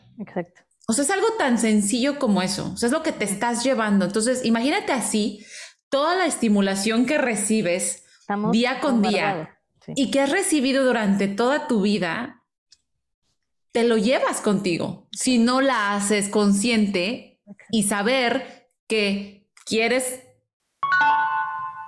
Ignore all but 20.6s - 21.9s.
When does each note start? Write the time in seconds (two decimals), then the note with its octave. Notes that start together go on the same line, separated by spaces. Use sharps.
20.83 C#6
20.92 F#6
21.01 A5
21.10 C6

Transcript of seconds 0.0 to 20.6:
Exacto. O sea, es algo tan sencillo como eso. O sea, es lo que te estás llevando. Entonces, imagínate así toda la estimulación que recibes día con día y que has recibido durante toda tu vida, te lo llevas contigo. Si no la haces consciente y saber que quieres